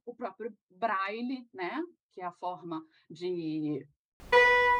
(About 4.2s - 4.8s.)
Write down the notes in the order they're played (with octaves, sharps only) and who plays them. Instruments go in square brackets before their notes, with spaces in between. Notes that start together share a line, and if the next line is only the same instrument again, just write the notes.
[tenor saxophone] B4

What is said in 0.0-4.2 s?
o próprio braille, né? Que é a forma de